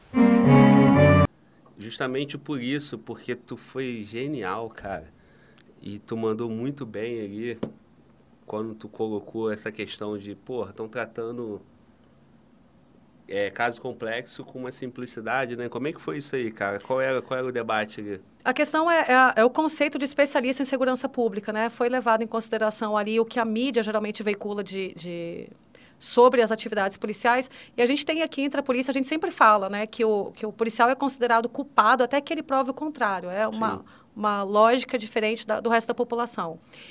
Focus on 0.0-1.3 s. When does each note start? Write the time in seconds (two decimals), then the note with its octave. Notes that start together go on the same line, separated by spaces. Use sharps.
0.14 G3 A#3 C4
0.44 C#3 G#3 B3 C#4
0.91 F#2 D3 D5